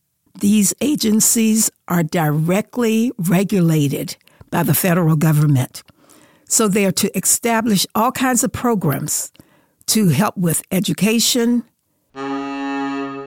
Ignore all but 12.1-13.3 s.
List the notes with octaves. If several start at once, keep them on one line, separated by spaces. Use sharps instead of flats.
C#3